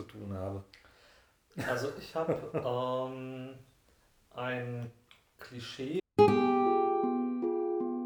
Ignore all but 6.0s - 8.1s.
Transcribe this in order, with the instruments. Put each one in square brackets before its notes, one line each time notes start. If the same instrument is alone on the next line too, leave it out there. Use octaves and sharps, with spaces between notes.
[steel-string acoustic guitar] G#4
[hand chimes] B3 [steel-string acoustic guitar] G4
[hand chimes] F4 G#4
B3
F4 G#4
B3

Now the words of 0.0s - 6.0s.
tun habe. Also ich habe ähm, ein Klischee